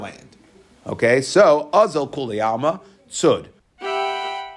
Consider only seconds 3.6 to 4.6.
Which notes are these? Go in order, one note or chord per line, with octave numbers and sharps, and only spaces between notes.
G4 E5 F#5 G5 B5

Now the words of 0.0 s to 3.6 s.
land. Okay, so Azel Kuliyama Tsud.